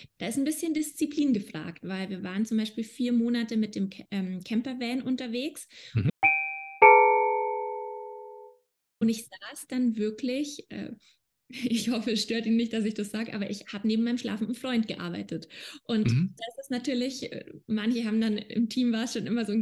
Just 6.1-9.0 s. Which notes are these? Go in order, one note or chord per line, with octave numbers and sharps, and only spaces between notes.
G5 D7 D#7
G#4 B4 A5 A#5 C#7 D7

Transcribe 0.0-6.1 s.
da ist ein bisschen Disziplin gefragt, weil wir waren zum Beispiel vier Monate mit dem ähm, Campervan unterwegs mhm.